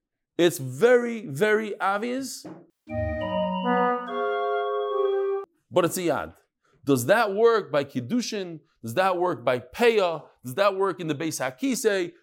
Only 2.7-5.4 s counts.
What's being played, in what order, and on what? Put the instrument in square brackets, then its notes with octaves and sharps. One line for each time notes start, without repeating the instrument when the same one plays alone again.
[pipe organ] D#2 G#2 G5 [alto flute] D#5
[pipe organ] F#3 A#5 B5
[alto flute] B3
[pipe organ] G#4 C5 C#6 [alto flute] F5
[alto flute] G4